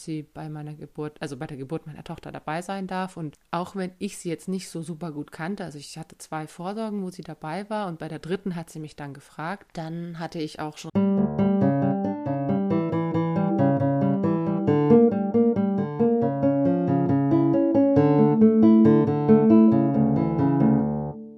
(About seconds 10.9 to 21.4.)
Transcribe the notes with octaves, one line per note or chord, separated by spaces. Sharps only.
G3
D2
G3
C#3
G3
D4
C#3
G3
E3
E3
E3
G3
C#3
C#3
G3
E3
G3
D3
A#3
G3
A#3
G3
D3
A#3
C#3
C#4
F3
C#3
C#3
E4
C#4
C#4
D3
A3
A3
E4
D3
D3
A3
E4
C#3
D2
E3
C#3
D2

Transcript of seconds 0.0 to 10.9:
sie bei meiner Geburt, also bei der Geburt meiner Tochter dabei sein darf. Und auch wenn ich sie jetzt nicht so super gut kannte, also ich hatte zwei Vorsorgen, wo sie dabei war und bei der dritten hat sie mich dann gefragt, dann hatte ich auch schon